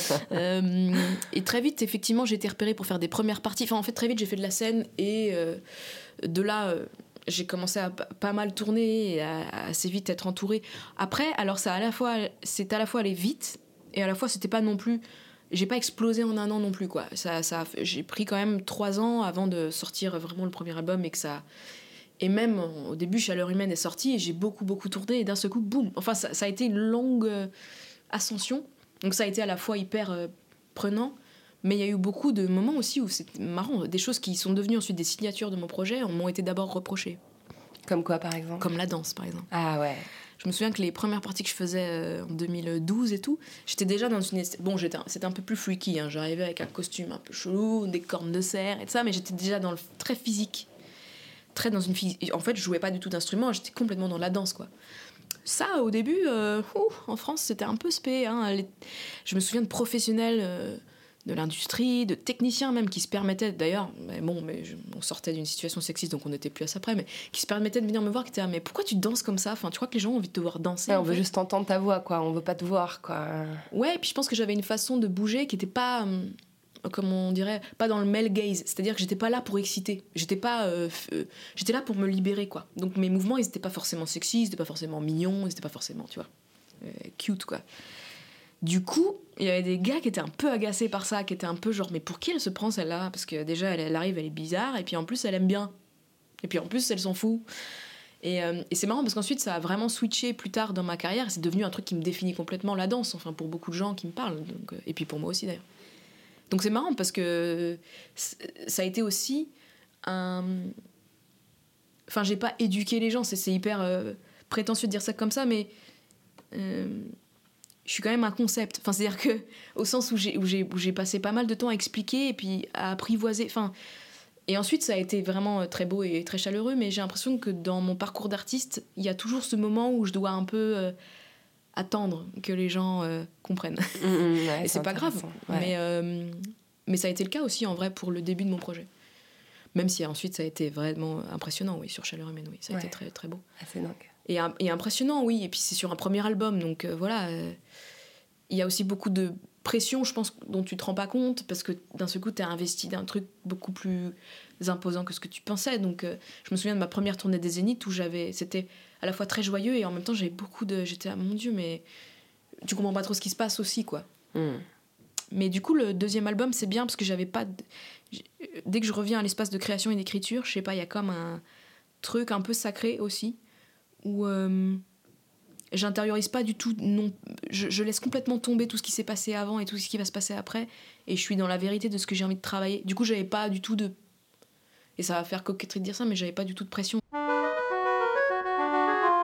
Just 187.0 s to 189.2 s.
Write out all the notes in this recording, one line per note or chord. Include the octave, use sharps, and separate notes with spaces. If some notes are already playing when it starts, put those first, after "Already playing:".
D4
B4
D#5
B4
F#4
B4
A#4
C#5
F#4
F#4
D4
F#4
G#4
F4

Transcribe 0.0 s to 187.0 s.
Euh, et très vite, effectivement, j'ai été repérée pour faire des premières parties. Enfin, en fait, très vite, j'ai fait de la scène et euh, de là, euh, j'ai commencé à pas mal tourner et à, à assez vite être entourée. Après, alors ça, à la fois, c'est à la fois aller vite et à la fois, c'était pas non plus. J'ai pas explosé en un an non plus, quoi. Ça, j'ai pris quand même trois ans avant de sortir vraiment le premier album et que ça. Et même au début, Chaleur Humaine est sorti et j'ai beaucoup, beaucoup tourné et d'un seul coup, boum Enfin, ça, ça a été une longue euh, ascension. Donc ça a été à la fois hyper euh, prenant, Mais il y a eu beaucoup de moments aussi où c'est marrant, des choses qui sont devenues ensuite des signatures de mon projet m'ont été d'abord reprochées. Comme quoi, par exemple? Comme la danse, par exemple. Ah ouais. Je me souviens que les premières parties que je faisais euh, en 2012 et tout, j'étais déjà dans une. Bon, c'était un peu plus freaky, hein. j'arrivais avec un costume un peu chelou, des cornes de cerf et tout ça, mais j'étais déjà dans le très physique. Très dans une. En fait, je jouais pas du tout d'instrument, j'étais complètement dans la danse, quoi. Ça, au début, euh, en France, c'était un peu spé. Hein. Les- Je me souviens de professionnels euh, de l'industrie, de techniciens même, qui se permettaient, d'ailleurs, mais bon, mais je- on sortait d'une situation sexiste, donc on n'était plus à ça près, mais qui se permettaient de venir me voir, qui étaient là, mais pourquoi tu danses comme ça? Enfin, tu crois que les gens ont envie de te voir danser Ouais, on veut fait? juste entendre ta voix, quoi. On veut pas te voir, quoi. Ouais, et puis je pense que j'avais une façon de bouger qui était pas, hum, comme on dirait, pas dans le male gaze. C'est-à-dire que j'étais pas là pour exciter. J'étais pas, euh, euh, j'étais là pour me libérer, quoi. Donc mes mouvements, ils étaient pas forcément sexy, ils étaient pas forcément mignons, ils étaient pas forcément, tu vois, euh, cute, quoi. Du coup, il y avait des gars qui étaient un peu agacés par ça, qui étaient un peu genre, mais pour qui elle se prend celle-là? Parce que déjà, elle, arrive, elle est bizarre, et puis en plus, elle aime bien. Et puis en plus, elle s'en fout. Et, et c'est marrant parce qu'ensuite, ça a vraiment switché plus tard dans ma carrière. C'est devenu un truc qui me définit complètement la danse, enfin pour beaucoup de gens qui me parlent. Donc, et puis pour moi aussi d'ailleurs. Donc c'est marrant parce que ça a été aussi un. Enfin, j'ai pas éduqué les gens, c'est hyper euh, prétentieux de dire ça comme ça, mais. euh, je suis quand même un concept. Enfin, c'est-à-dire que, au sens où j'ai, passé pas mal de temps à expliquer et puis à apprivoiser. Enfin, et ensuite, ça a été vraiment euh, très beau et très chaleureux, mais j'ai l'impression que dans mon parcours d'artiste, il y a toujours ce moment où je dois un peu attendre que les gens euh, comprennent. ouais, et c'est pas grave. Ouais. Mais, euh, mais ça a été le cas aussi, en vrai, pour le début de mon projet. Même si ensuite, ça a été vraiment impressionnant, oui, sur Chaleur Humaine, oui. Ça a Ouais. été très, très beau. Ah. Et, et impressionnant, oui. Et puis c'est sur un premier album, donc euh, voilà. Il y a aussi beaucoup de pression, je pense, dont tu te rends pas compte, parce que d'un seul coup, tu as investi d'un truc beaucoup plus imposant que ce que tu pensais. Donc euh, je me souviens de ma première tournée des Zéniths où j'avais. C'était à la fois très joyeux et en même temps, j'avais beaucoup de. J'étais, ah mon Dieu, mais tu comprends pas trop ce qui se passe aussi, quoi. Hmm. Mais du coup, le deuxième album, c'est bien parce que j'avais pas. de- Dès que je reviens à l'espace de création et d'écriture, je sais pas, il y a comme un truc un peu sacré aussi, où euh, j'intériorise pas du tout. Non, je, je laisse complètement tomber tout ce qui s'est passé avant et tout ce qui va se passer après, et je suis dans la vérité de ce que j'ai envie de travailler. Du coup, j'avais pas du tout de. Et ça va faire coquetterie de dire ça, mais j'avais pas du tout de pression.